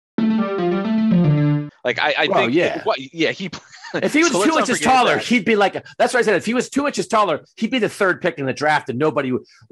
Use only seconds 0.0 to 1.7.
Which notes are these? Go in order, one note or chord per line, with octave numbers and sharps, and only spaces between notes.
A3
A3
G3
F3
G3
A3
A3
F3
D3
D3